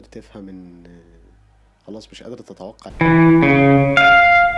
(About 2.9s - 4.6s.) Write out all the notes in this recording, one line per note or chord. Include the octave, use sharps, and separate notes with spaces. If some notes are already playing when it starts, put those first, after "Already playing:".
E3
C#3
F5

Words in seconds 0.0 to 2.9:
تفهم إن خلاص مش قادر تتوقع